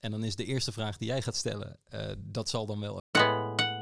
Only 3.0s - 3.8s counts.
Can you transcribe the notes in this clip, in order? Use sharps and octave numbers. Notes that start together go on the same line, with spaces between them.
A2 G#3 B3 F#5
F#5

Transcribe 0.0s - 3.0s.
En dan is de eerste vraag die jij gaat stellen, eh, dat zal dan wel